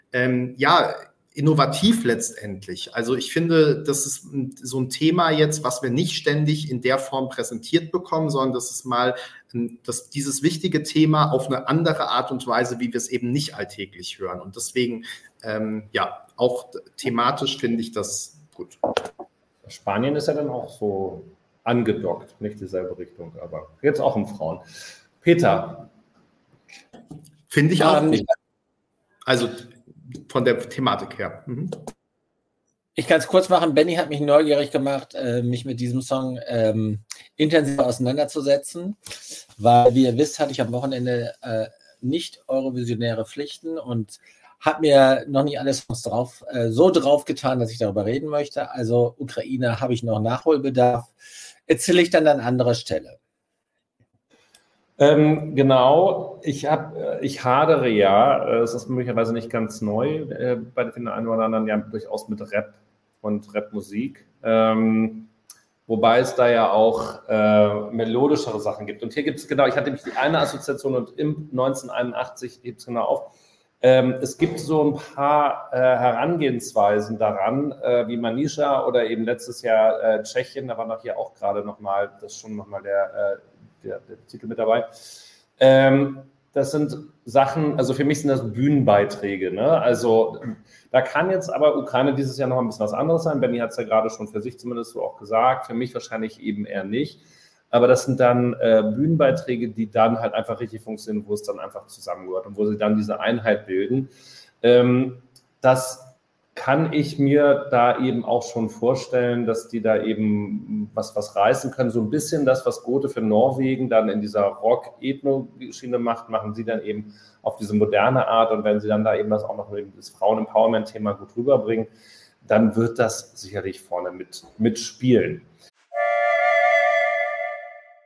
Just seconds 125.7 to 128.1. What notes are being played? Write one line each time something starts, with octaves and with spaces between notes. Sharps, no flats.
D5 E5 F5